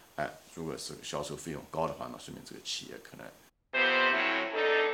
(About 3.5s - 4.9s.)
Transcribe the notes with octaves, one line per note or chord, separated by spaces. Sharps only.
F2 C3 B3 C5
A2 F#3 C4 C#4 E4
E2 D4 D#4 A4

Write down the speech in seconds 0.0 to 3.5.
哎，如果是销售费用高的话，那说明这个企业可能，